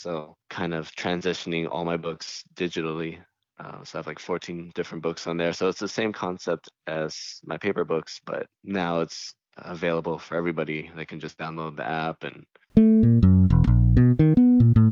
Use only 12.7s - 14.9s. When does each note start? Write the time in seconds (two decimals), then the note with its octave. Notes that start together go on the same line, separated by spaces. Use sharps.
12.77 A3
13.03 A#2
13.23 F#2
13.50 E1
13.67 A#1
13.97 B2
14.19 D#3
14.37 B3
14.60 A#2
14.76 A2